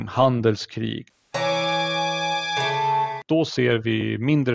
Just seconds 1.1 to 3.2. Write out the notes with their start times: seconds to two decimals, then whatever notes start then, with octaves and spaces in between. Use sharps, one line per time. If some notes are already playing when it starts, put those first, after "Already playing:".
1.34 E3 C#5 G#5 A#5 D6
2.57 C#3 A3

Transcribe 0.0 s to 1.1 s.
handelskrig,